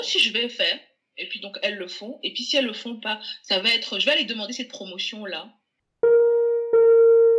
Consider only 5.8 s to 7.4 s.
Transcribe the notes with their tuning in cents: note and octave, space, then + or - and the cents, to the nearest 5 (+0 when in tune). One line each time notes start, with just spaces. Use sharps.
A#4 +10
A#4 -25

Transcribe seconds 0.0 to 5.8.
aussi je vais faire, et puis donc elles le font, et puis si elles le font pas, ça va être, je vais aller demander cette promotion-là.